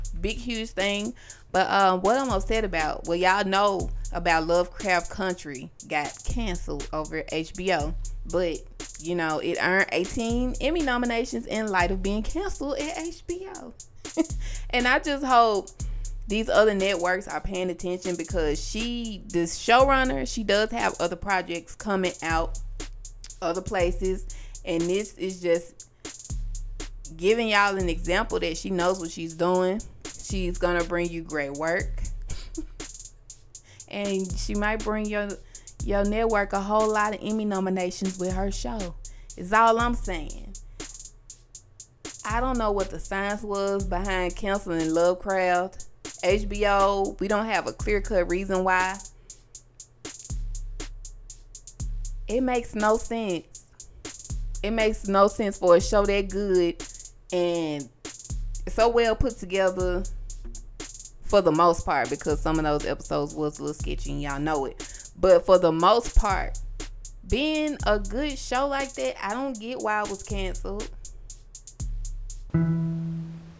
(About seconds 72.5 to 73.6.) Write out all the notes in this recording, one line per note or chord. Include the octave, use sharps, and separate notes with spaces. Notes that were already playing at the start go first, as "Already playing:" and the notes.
E3